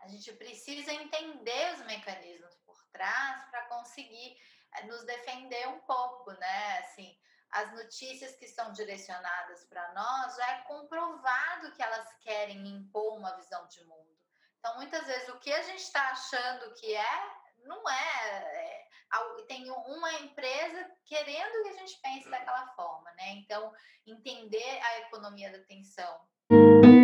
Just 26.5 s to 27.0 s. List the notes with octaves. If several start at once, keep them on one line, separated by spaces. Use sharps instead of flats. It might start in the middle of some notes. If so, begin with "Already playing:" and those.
Already playing: G#2 D#3 A#3 A#4
B3 B4